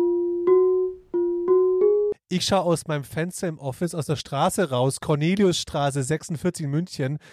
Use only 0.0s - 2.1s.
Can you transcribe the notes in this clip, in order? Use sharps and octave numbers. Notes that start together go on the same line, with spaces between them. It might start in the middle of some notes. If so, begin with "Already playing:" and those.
Already playing: F4
F#4
F4
F#4
G#4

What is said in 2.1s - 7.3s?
ich schaue aus meinem Fenster im Office aus der Straße raus, Corneliusstraße 46 in München,